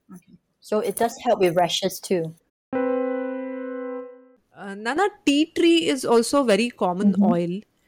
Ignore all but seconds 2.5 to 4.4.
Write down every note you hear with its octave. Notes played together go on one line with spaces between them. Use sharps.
C4 B4